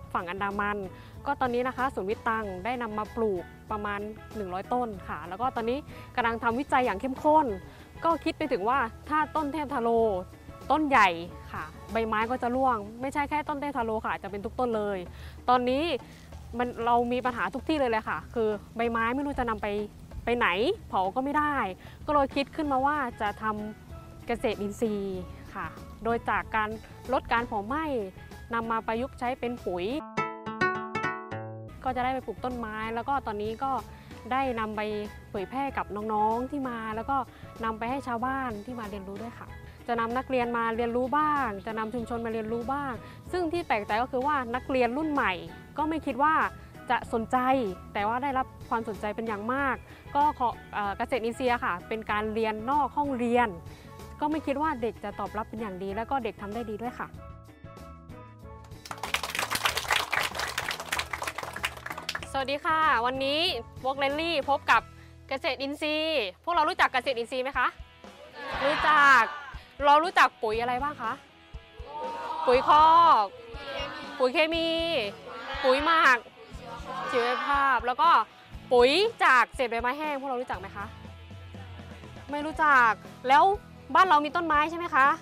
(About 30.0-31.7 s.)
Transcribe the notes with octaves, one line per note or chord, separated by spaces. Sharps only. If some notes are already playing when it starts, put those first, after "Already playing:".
Already playing: A3
E4 A4
A3
F#4
A3
A4
E4 F#4
A2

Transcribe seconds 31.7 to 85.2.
ก็จะได้ไปปลูกต้นไม้ แล้วก็ตอนนี้ก็ได้นำไปเผยแพร่กับน้องๆที่มา แล้วก็นำไปให้ชาวบ้านที่มาเรียนรู้ด้วยค่ะจะนำนักเรียนมาเรียนรู้บ้าง จะนำชุมชนมาเรียนรู้บ้างซึ่งที่แปลกใจก็คือว่านักเรียนรุ่นใหม่ก็ไม่คิดว่าจะสนใจแต่ว่าได้รับความสนใจเป็นอย่างมากก็ขอเอ่อเกษตรอินทรีย์ค่ะ เป็นการเรียนนอกห้องเรียนก็ไม่คิดว่าเด็กจะตอบรับเป็นอย่างดี แล้วก็เด็กทำได้ดีด้วยค่ะสวัสดีค่ะ วันนี้วอกเลนลี่พบกับเกษตรอินทรีย์ พวกเรารู้จักเกษตรอินทรีย์ไหมคะรู้จักเรารู้จักปุ๋ยอะไรบ้างคะปุ๋ยคอกปุ๋ยเคมีปุ๋ยหมักชีวภาพ แล้วก็ปุ๋ยจากเศษใบไม้แห้ง พวกเรารู้จักไหมคะไม่รู้จักแล้วบ้านเรามีต้นไม้ใช่ไหมคะ